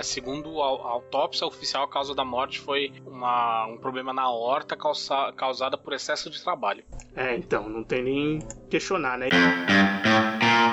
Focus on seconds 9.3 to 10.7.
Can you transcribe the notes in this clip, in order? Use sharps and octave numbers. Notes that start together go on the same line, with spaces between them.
F2
G2
A2
A#2